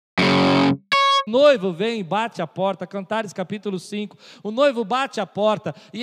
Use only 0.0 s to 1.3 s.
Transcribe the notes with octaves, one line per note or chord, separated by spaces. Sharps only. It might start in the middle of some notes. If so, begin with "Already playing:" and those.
F#2 C#3
C#5